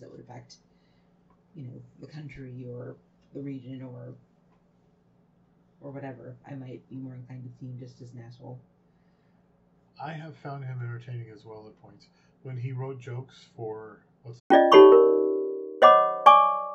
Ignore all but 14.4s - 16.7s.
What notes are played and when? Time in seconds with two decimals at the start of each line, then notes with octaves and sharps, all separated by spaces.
14.50 C#4 F4 D5 D#5
14.72 D#4 G4 A4 C#5 B5 C#6
14.92 A#4
15.82 C5 C#5 D#5 F#5 B5 D6
16.26 D5 G#5 C#6 D6